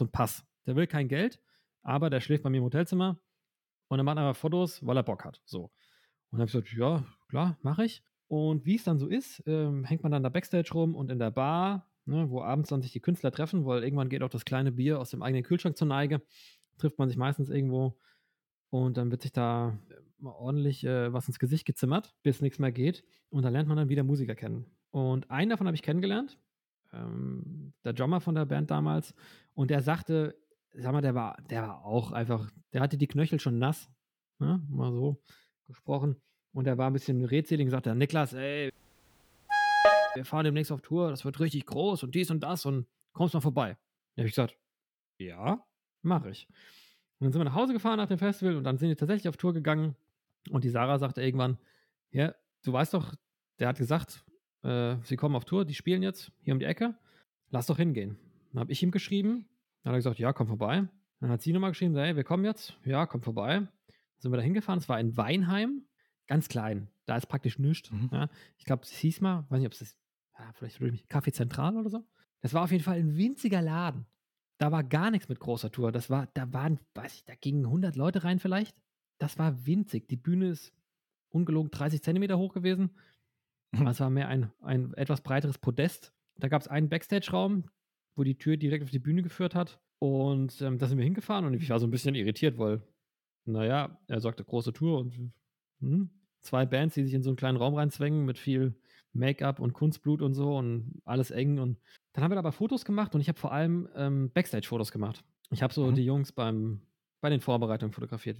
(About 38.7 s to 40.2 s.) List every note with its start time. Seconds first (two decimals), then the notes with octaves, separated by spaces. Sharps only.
39.50 G#5
39.85 D#5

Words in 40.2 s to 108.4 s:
wir fahren demnächst auf Tour, das wird richtig groß und dies und das und kommst mal vorbei. Da habe ich gesagt, ja, mache ich. Und dann sind wir nach Hause gefahren nach dem Festival und dann sind wir tatsächlich auf Tour gegangen und die Sarah sagte irgendwann, ja, du weißt doch, der hat gesagt, äh, sie kommen auf Tour, die spielen jetzt hier um die Ecke, lass doch hingehen. Dann habe ich ihm geschrieben, dann hat er gesagt, ja, komm vorbei. Dann hat sie nochmal geschrieben, hey, wir kommen jetzt, ja, komm vorbei. Dann sind wir da hingefahren, es war in Weinheim, ganz klein, da ist praktisch nichts. Mhm. Ja. Ich glaube, es hieß mal, weiß nicht, ob es ist, ja, vielleicht mich, Café Zentral oder so. Das war auf jeden Fall ein winziger Laden. Da war gar nichts mit großer Tour. Das war, da waren, weiß ich, da gingen 100 Leute rein vielleicht das war winzig. Die Bühne ist ungelogen 30 Zentimeter hoch gewesen. Mhm. Es war mehr ein, ein etwas breiteres Podest. Da gab es einen Backstage-Raum, wo die Tür direkt auf die Bühne geführt hat. Und ähm, da sind wir hingefahren und ich war so ein bisschen irritiert, weil, naja, er sagte große Tour und hm, zwei Bands, die sich in so einen kleinen Raum reinzwängen mit viel Make-up und Kunstblut und so und alles eng. Und dann haben wir aber Fotos gemacht und ich habe vor allem ähm, Backstage-Fotos gemacht. Ich habe so mhm. die Jungs beim bei den Vorbereitungen fotografiert,